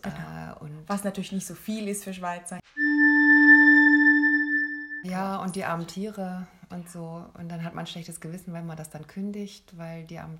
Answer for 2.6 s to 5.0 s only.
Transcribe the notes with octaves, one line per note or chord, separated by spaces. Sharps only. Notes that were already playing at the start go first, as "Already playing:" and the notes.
D4 A6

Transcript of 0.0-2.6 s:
Genau. Äh, und Was natürlich nicht so viel ist für Schweizer.